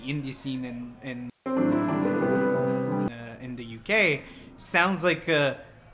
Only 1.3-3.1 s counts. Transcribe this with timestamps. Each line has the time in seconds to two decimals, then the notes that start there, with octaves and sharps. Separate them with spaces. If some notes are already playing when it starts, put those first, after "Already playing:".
1.46 C4
1.57 A2 F#3 A3 D4
1.72 E4
1.88 D3 G3 D4
2.05 B3
2.21 C3 G3 B3
2.54 C3 G3
2.87 D3 G3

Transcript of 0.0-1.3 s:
indie scene in in